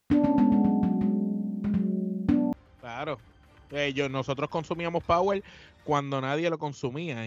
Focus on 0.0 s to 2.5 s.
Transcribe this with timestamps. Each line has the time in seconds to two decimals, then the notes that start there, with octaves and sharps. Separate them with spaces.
0.10 B3 D4
0.24 A3 C#4
0.38 G#3 B3
0.52 G#3
0.65 F#3
0.83 F#3
1.01 G#3
1.64 G#3
1.74 F#3
2.29 B3 D4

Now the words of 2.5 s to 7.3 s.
Claro. Eh, nosotros consumíamos Power cuando nadie lo consumía.